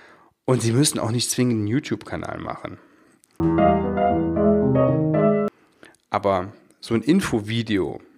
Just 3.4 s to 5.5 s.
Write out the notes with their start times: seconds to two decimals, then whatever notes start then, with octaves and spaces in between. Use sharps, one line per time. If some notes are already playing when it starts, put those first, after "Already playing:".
Already playing: E2
3.58 G3 D#5 F5
3.84 B3
3.97 D#5 F5
4.10 E2
4.36 G#3 D5 E5
4.62 C3
4.75 C#5 D#5
4.88 D#3
5.14 G#3 D5 E5